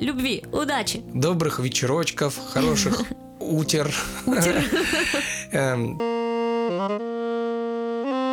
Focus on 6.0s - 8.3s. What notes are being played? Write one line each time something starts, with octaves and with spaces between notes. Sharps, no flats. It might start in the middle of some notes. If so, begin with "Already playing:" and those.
Already playing: A#3
F3
G3
G#3
A#3
C#4
C4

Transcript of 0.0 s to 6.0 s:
любви, удачи. Добрых вечерочков, хороших утер, эм,